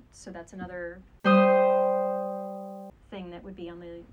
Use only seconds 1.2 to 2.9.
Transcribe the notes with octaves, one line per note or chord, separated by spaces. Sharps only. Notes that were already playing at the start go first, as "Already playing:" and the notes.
G3 C5 D#6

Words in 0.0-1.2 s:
So that's another